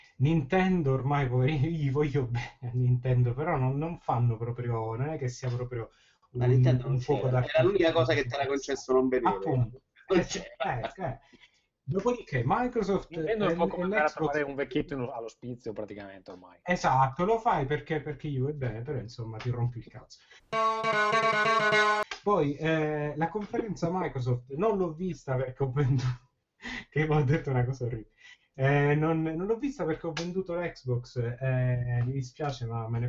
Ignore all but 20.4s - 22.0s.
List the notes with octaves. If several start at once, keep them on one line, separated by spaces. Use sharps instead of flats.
A3
A3
G#3
A3
A3
G#3
A3
G#3
G#3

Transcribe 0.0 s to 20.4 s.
Nintendo ormai, gli voglio bene a Nintendo, però non, non, fanno proprio, non è che sia proprio un, un fuoco da... Era l'unica cosa che te l'ha concesso non vedere. Appunto. C'è. Eh, eh. Dopodiché Microsoft Nintendo è un po' come andare a trovare un vecchietto all'ospizio praticamente ormai. Esatto, lo fai perché, perché io è bene, però insomma ti rompi il cazzo.